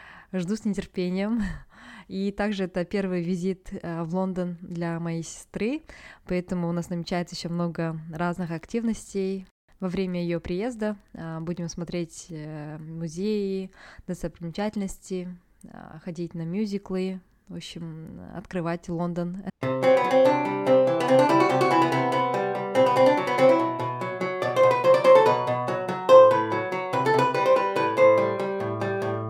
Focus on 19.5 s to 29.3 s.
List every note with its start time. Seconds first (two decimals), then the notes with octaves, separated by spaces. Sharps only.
19.63 C3
19.83 F#3 C4
19.97 B3
20.05 F#3
20.11 C4
20.25 C3 D4
20.45 G3
20.66 C3 C4
20.87 E3
21.00 B3
21.08 C3 C4
21.19 D4
21.29 G3 E4
21.40 F#4
21.49 C3 G4
21.61 F#4
21.71 E3 E4
21.82 B3
21.92 C3 B3
22.12 C3 B3
22.34 G3
22.55 G3
22.75 B2 C4
22.86 B3
22.96 B2 C4
23.06 D4
23.17 F#3
23.27 B3
23.38 F#3 C4
23.49 E4
23.59 B2
23.79 B2
24.01 F#3
24.21 F#3
24.42 B2 D5
24.56 C5
24.63 B2
24.71 B4
24.84 F#3 C5
24.94 D5
25.04 F#3 C5
25.15 A4
25.26 B2 B4
25.47 B2
25.68 F#3
25.89 F#3
26.09 A2 C5
26.31 A2 B4
26.52 F#3
26.72 F#3
26.93 C3 B4
27.06 A4
27.14 C3 B4
27.34 G3 B4
27.46 C5
27.56 G3 B4
27.76 A2 B4
27.97 A2 C5
28.18 G3
28.40 G3
28.60 A2
28.81 G3
29.02 A2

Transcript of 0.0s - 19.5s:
жду с нетерпением. И также это первый визит а, в Лондон для моей сестры, поэтому у нас намечается еще много разных активностей во время ее приезда. А, будем смотреть э, музеи, достопримечательности, ходить на мюзиклы, в общем, открывать Лондон